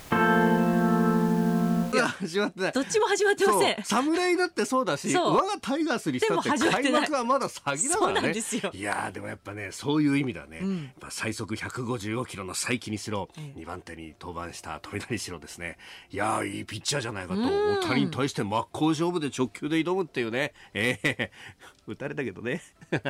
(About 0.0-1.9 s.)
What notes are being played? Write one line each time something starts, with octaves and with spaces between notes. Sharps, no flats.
F3 A3 A#3 A4 C5